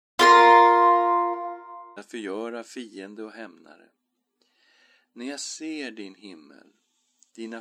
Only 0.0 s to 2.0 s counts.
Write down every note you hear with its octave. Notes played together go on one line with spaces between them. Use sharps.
F4 A#4 C6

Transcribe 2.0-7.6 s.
att förgöra fiende och hämnare. När jag ser din himmel, dina